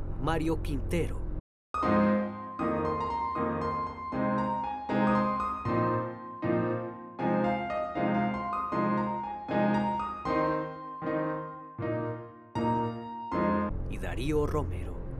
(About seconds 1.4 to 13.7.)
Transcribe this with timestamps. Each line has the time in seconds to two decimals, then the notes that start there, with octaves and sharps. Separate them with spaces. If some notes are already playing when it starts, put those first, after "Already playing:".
1.74 D#6
1.83 G#2 F3 G#3 C4 D#4 C6
2.59 F2 D#3 A#3 D#4 D#6
2.85 C6
3.00 A#5
3.10 C6
3.35 F2 D#3 A#3 D#4 D#6
3.61 C6
3.87 C6
4.12 C3 G#3 C4 D#4 C6
4.38 A#5
4.64 G#5
4.89 C3 G#3 C4 D#4 A#5
5.07 D#6
5.15 C6
5.40 D#6
5.65 A#2 F3 C4 D#4 C6
6.42 A#2 F3 C4 D#4
7.19 C3 F3 G#3 C4 D#4 G#5
7.44 F5
7.70 D#5
7.95 C3 F3 G#3 C4 D#4 F5
8.14 F5
8.34 C6
8.53 D#6
8.72 C3 F3 G#3 D#4 C6
8.97 A#5
9.24 G#5
9.48 C3 F3 G#3 D#4 G#5
9.74 A#5
9.99 D#6
10.25 D#3 C4 D#4 C6
11.02 D#3 C4 D#4
11.78 A#2 A#3 D#4
12.55 A#2 A#3 D#4 A#5
13.32 F2 F3 G#3 D#4 C6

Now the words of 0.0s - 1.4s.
Mario Quintero